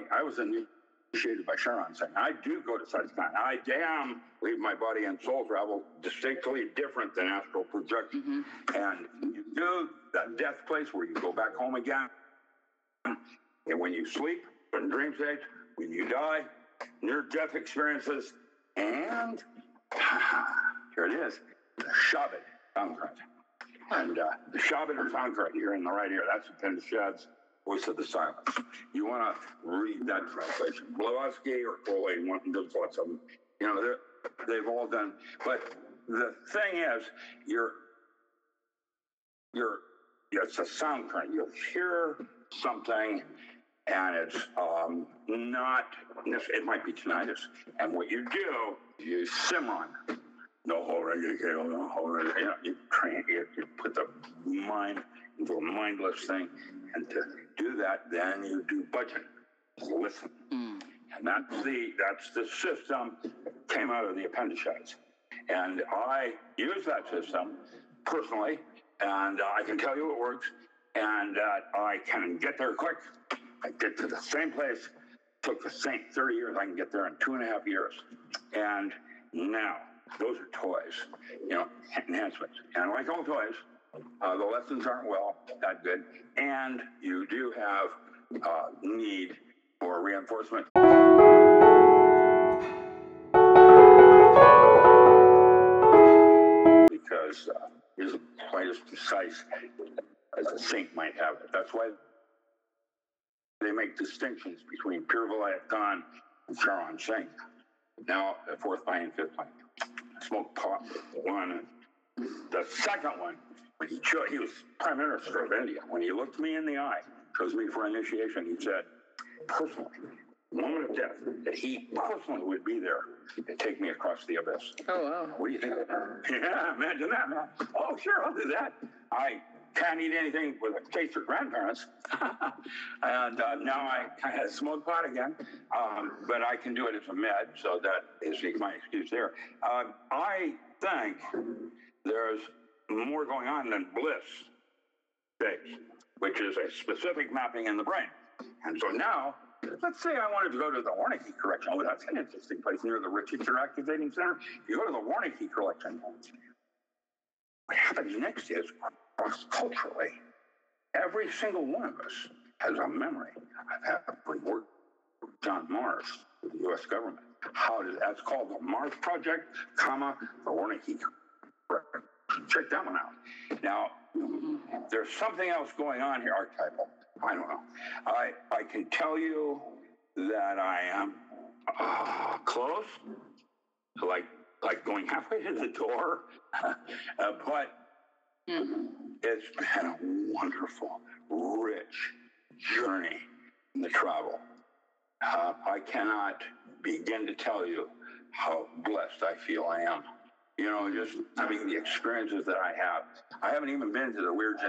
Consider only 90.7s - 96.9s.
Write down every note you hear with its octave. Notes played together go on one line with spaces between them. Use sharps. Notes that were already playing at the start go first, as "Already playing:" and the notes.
F#4
E4
F#4
E4 G#4
F#4 A4
F#4 A4
F#4 A4
A4
G#4 B4
F#4
G#4
F#4 A4
C#5
B4 D5
A4 C#5
B4
F#4 A4
F#4 A4
A4
E4 G#4
E4